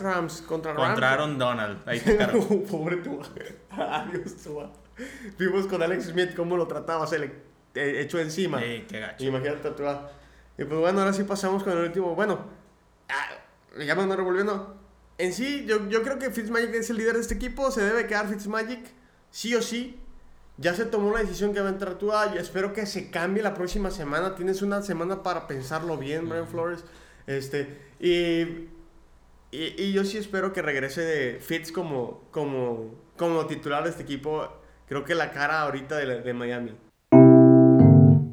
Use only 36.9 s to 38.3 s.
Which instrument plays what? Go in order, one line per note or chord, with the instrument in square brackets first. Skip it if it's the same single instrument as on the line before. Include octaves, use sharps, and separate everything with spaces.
[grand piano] C3 [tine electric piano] E4
[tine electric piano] G#2 D3 A#3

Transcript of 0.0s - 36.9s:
Rams contra Rams. Contra Aaron Donald. Ahí te Pobre tú. Adiós, tú. Vimos con Alex Smith cómo lo trataba. Se le hecho encima. Qué gacho. Imagínate. Y pues bueno, ahora sí pasamos con el último. Bueno, ah, ya me ando revolviendo. En sí, yo, yo creo que Fitzmagic es el líder de este equipo. Se debe quedar Fitzmagic, sí o sí. Ya se tomó la decisión que va a entrar tú. y espero que se cambie la próxima semana. Tienes una semana para pensarlo bien, Brian Flores. Este, y, y, y, yo sí espero que regrese de Fitz como, como, como titular de este equipo. Creo que la cara ahorita de, de Miami.